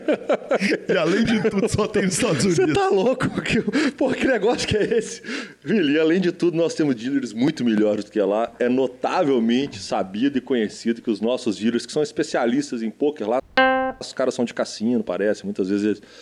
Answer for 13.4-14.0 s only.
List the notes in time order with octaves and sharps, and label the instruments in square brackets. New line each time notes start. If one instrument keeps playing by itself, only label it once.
[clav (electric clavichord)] C4